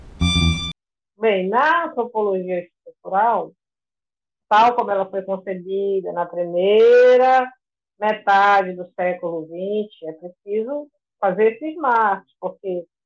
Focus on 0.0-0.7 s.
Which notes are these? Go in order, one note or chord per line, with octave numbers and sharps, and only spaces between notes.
F2 D6
F2
E2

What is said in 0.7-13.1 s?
Bem, na antropologia estrutural, tal como ela foi concebida na primeira metade do século XX, é preciso fazer esses marcos, porque